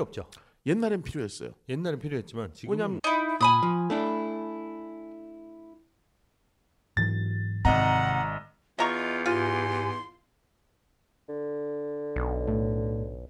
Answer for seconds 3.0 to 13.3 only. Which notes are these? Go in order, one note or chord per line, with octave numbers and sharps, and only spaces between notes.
D#4 E4
A#2 G#5 B5 D#6
F3
A3 D4 E4
G#2 E3 F#3 A6
G#1 C3 D#5 F#5 A#5
E2 F4 D#5 A#5 C#6
G#2 F4 G4 G#5 C6
D3
B1
A2